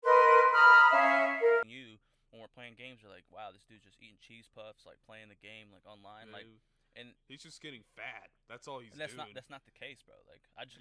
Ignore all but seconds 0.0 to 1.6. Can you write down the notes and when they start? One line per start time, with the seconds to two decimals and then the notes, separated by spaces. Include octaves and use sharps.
0.04 A#4 B4 D#5 C6
0.53 A#5 B5 D#6 F6
0.91 C#4 E5 F5
1.39 A#4